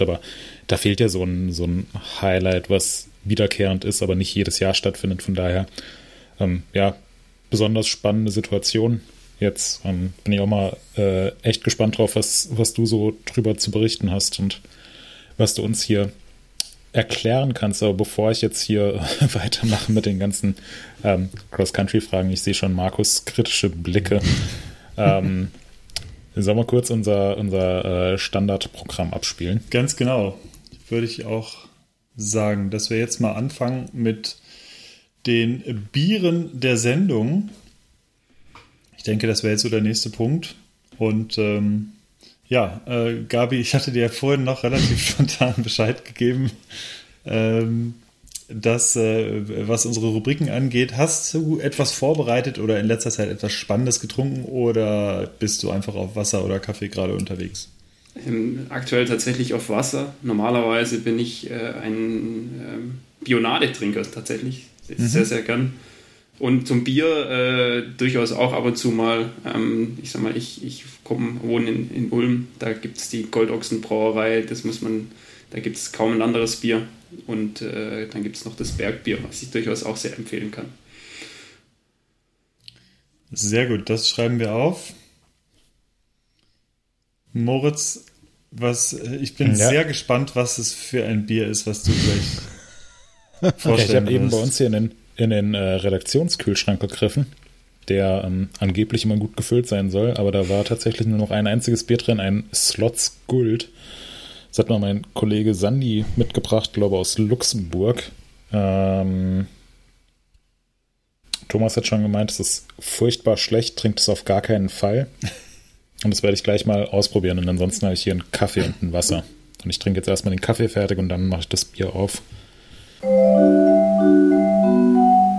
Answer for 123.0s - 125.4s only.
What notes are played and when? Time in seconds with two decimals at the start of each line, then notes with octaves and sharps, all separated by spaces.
123.03 G3 C5
123.17 E5
123.23 D5
123.35 D4 F#4
123.46 E5
123.67 G3 E5
123.98 D4 F#4
124.31 G3 E5
124.63 B3 F#4
124.95 G3 F#5